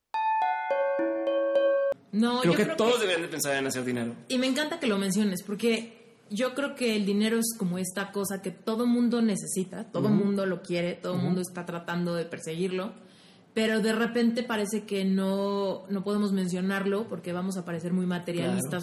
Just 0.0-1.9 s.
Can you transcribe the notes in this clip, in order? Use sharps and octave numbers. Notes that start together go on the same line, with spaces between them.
A5
F#5
C#5
E4
C#5
C#5